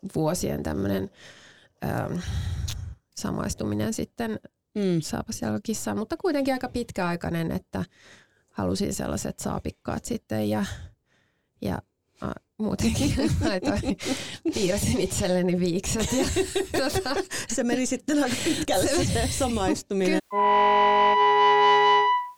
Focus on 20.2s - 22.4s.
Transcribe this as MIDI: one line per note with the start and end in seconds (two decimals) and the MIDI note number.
20.34 21.14 56
20.34 22.30 83
21.16 22.05 68